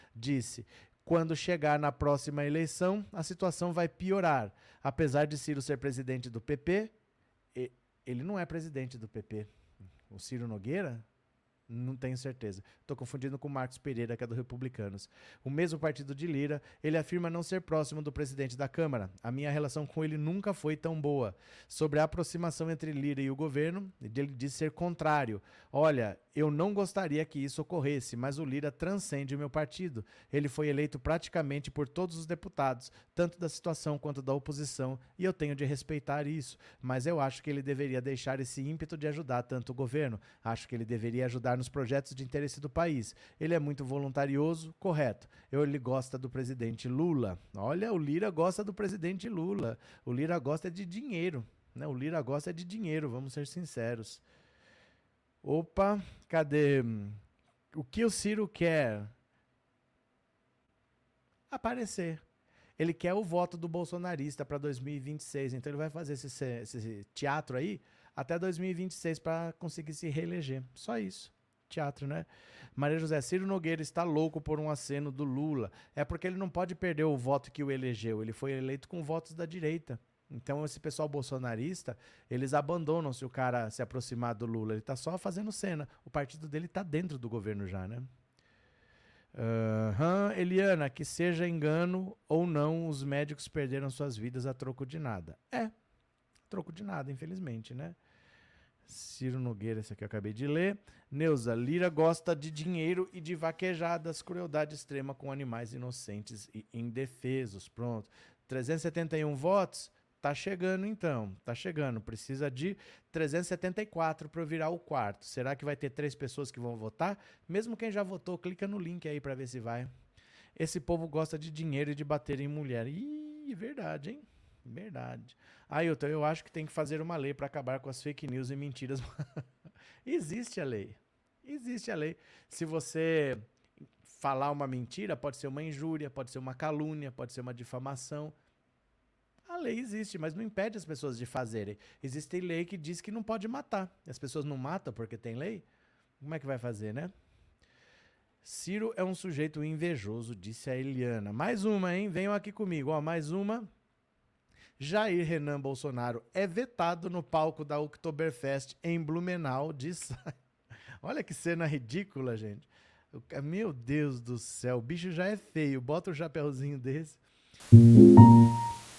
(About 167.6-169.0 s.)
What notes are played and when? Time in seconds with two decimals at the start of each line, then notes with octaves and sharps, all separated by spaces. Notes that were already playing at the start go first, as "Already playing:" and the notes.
167.72 A#2
167.95 G#3 C4 F4
168.17 A#2 A#5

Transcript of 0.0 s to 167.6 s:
Disse: quando chegar na próxima eleição, a situação vai piorar. Apesar de Ciro ser presidente do PP, ele não é presidente do PP. O Ciro Nogueira não tenho certeza. Estou confundindo com Marcos Pereira, que é do Republicanos. O mesmo partido de Lira, ele afirma não ser próximo do presidente da Câmara. A minha relação com ele nunca foi tão boa. Sobre a aproximação entre Lira e o governo, ele diz ser contrário. Olha, eu não gostaria que isso ocorresse, mas o Lira transcende o meu partido. Ele foi eleito praticamente por todos os deputados, tanto da situação quanto da oposição, e eu tenho de respeitar isso. Mas eu acho que ele deveria deixar esse ímpeto de ajudar tanto o governo. Acho que ele deveria ajudar nos projetos de interesse do país. Ele é muito voluntarioso, correto. Eu, ele gosta do presidente Lula. Olha, o Lira gosta do presidente Lula. O Lira gosta de dinheiro. Né? O Lira gosta de dinheiro, vamos ser sinceros. Opa, cadê? O que o Ciro quer? Aparecer. Ele quer o voto do bolsonarista para 2026. Então ele vai fazer esse, esse teatro aí até 2026 para conseguir se reeleger. Só isso teatro, né? Maria José Ciro Nogueira está louco por um aceno do Lula. É porque ele não pode perder o voto que o elegeu. Ele foi eleito com votos da direita. Então, esse pessoal bolsonarista, eles abandonam se o cara se aproximar do Lula. Ele está só fazendo cena. O partido dele está dentro do governo já, né? Uhum. Eliana, que seja engano ou não, os médicos perderam suas vidas a troco de nada. É, troco de nada, infelizmente, né? Ciro Nogueira, esse aqui eu acabei de ler. Neuza, Lira gosta de dinheiro e de vaquejadas, crueldade extrema com animais inocentes e indefesos. Pronto. 371 votos. Tá chegando então, tá chegando. Precisa de 374 para virar o quarto. Será que vai ter três pessoas que vão votar? Mesmo quem já votou, clica no link aí para ver se vai. Esse povo gosta de dinheiro e de bater em mulher. Ih, verdade, hein? Verdade. Ailton, eu acho que tem que fazer uma lei para acabar com as fake news e mentiras. Existe a lei. Existe a lei. Se você falar uma mentira, pode ser uma injúria, pode ser uma calúnia, pode ser uma difamação. A lei existe, mas não impede as pessoas de fazerem. Existe lei que diz que não pode matar. As pessoas não matam porque tem lei? Como é que vai fazer, né? Ciro é um sujeito invejoso, disse a Eliana. Mais uma, hein? Venham aqui comigo. Ó, mais uma. Jair Renan Bolsonaro é vetado no palco da Oktoberfest em Blumenau. Diz... Olha que cena ridícula, gente. Meu Deus do céu, o bicho já é feio. Bota um chapéuzinho desse.